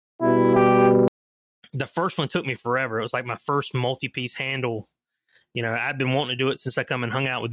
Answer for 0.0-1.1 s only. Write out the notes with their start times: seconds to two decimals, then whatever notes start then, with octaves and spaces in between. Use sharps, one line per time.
0.21 B2 G3 E4
0.54 G4